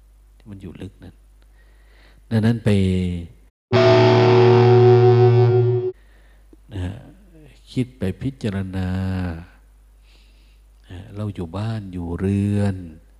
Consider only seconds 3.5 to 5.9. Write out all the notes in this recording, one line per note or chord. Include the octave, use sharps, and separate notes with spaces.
A#2 F#4 E5